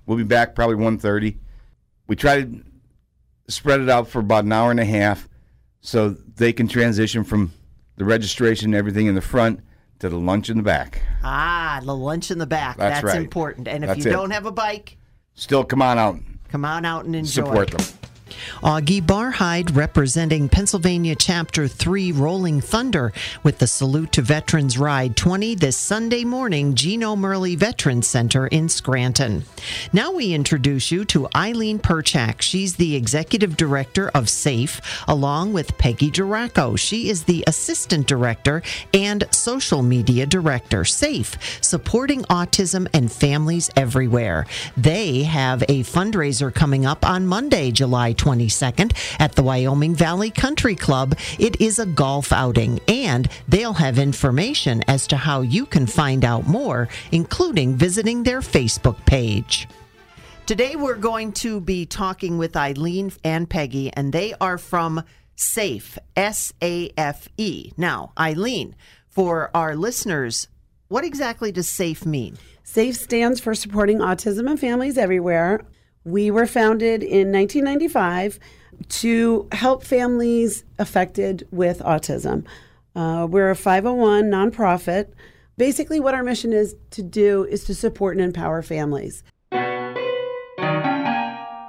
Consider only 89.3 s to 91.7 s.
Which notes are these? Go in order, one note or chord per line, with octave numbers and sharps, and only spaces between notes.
B2 B3 F#4
B4 C5
D#3 F#3
F3 C#4 G5
A#3 G5 G#5 A#5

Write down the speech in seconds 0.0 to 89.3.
We'll be back probably 1.30. We try to spread it out for about an hour and a half so they can transition from the registration and everything in the front to the lunch in the back. Ah, the lunch in the back. That's right. important. And if That's you it. don't have a bike, Still, come on out, come on out and enjoy. support them. Augie Barhide representing Pennsylvania Chapter 3 Rolling Thunder with the Salute to Veterans Ride 20 this Sunday morning, Gino Merli Veterans Center in Scranton. Now we introduce you to Eileen Perchak. She's the Executive Director of SAFE, along with Peggy Duraco. She is the Assistant Director and Social Media Director. SAFE, supporting autism and families everywhere. They have a fundraiser coming up on Monday, July 22nd at the Wyoming Valley Country Club. It is a golf outing, and they'll have information as to how you can find out more, including visiting their Facebook page. Today, we're going to be talking with Eileen and Peggy, and they are from SAFE, S A F E. Now, Eileen, for our listeners, what exactly does SAFE mean? SAFE stands for Supporting Autism and Families Everywhere. We were founded in 1995 to help families affected with autism. Uh, we're a 501 nonprofit. Basically, what our mission is to do is to support and empower families.